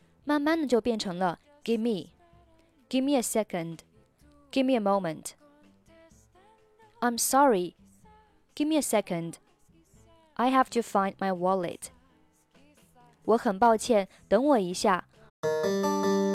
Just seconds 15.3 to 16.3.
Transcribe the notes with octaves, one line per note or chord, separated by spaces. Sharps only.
D#3
G3
D4
G3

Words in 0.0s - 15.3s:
慢慢的就变成了 Gimme。Give me a second. Give me a moment. I'm sorry. Give me a second. I have to find my wallet. 我很抱歉，等我一下，